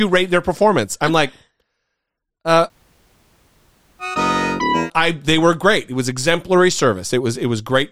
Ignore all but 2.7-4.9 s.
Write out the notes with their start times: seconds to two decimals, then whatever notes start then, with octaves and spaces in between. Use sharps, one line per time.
4.01 F#4 D#6
4.16 F#1 B3 A#4 D#5 D#6
4.60 D1 B5
4.74 E2 A#3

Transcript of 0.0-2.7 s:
you rate their performance? I'm like, uh,